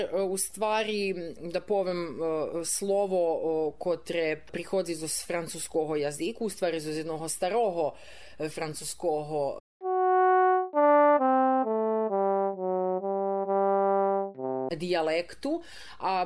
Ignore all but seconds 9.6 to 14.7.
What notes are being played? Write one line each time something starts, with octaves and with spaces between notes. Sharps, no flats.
F#4
D4
C4
A3
G3
F#3
G3
G3
C3